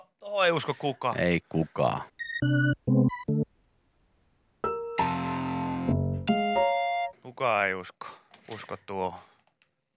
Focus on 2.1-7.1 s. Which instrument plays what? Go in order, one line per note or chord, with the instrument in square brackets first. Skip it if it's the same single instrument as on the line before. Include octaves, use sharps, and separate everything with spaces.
[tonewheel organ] A#6
C3 D4 F#6
C3 G#3 B3 C4
B5
D3 A3
[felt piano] A#4 E6
[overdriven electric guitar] F2 C3 [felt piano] A5
[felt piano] F#1
[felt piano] G#3 [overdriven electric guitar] F5
[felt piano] C#5 A#5